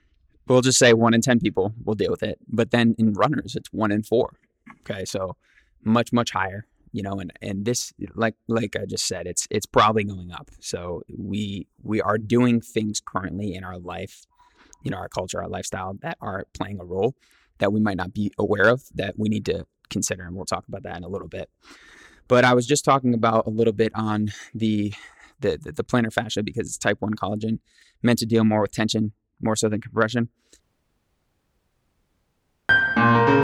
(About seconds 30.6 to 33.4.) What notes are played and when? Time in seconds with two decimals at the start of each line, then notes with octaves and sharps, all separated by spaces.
32.69 G6
32.96 A#2
33.15 A#3
33.27 C#3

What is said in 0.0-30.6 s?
we'll just say one in ten people will deal with it. But then in runners, it's one in four. Okay, so much much higher you know and and this like like i just said it's it's probably going up so we we are doing things currently in our life you know our culture our lifestyle that are playing a role that we might not be aware of that we need to consider and we'll talk about that in a little bit but i was just talking about a little bit on the the the, the plantar fascia because it's type 1 collagen meant to deal more with tension more so than compression